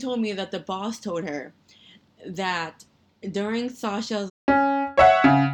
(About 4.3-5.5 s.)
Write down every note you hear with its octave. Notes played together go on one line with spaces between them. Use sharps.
C#4
C#5 E5 F#5
C#3